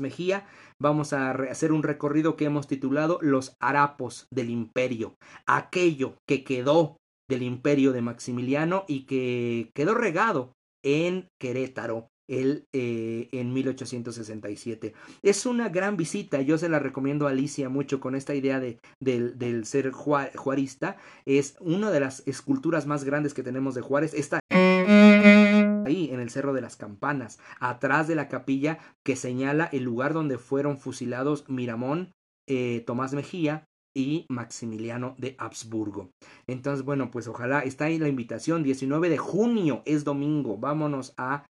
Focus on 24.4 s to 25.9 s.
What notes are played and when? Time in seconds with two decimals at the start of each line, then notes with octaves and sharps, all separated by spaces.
24.51 F#3
24.87 G#3
25.23 G#3